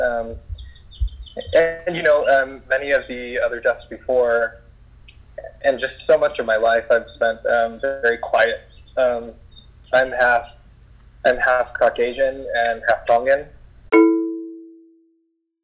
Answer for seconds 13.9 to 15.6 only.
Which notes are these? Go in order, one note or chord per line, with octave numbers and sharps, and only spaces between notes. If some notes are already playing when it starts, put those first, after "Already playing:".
E4 A4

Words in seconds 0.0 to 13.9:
um, and, and, you know, um, many of the other deaths before, and just so much of my life I've spent um, very quiet. Um, I'm half I'm half Caucasian and half Tongan,